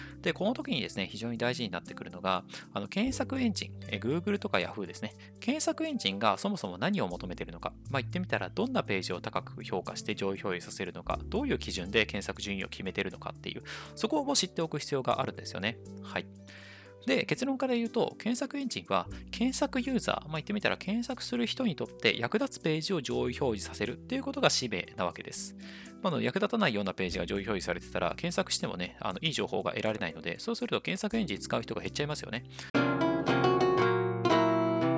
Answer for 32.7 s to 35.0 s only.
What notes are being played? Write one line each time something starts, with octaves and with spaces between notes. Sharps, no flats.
D2 C3 F3 A#3 C#4 D4
E4
D2 C3 F3 A#3 C#4
F#4
F#4
A#2 F#3 A#3
F4
A#2 F#3 A#3 E4
C3 E3